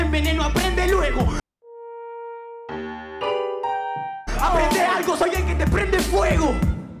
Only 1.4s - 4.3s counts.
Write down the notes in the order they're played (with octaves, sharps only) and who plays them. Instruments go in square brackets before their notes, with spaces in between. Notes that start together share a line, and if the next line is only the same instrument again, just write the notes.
[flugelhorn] A#4
[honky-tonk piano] D#2
[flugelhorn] G4 [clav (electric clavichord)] G#4 B4 D5 [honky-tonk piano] B5 F7
[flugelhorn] G5 [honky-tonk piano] A#5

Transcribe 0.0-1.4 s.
enveneno, aprende luego.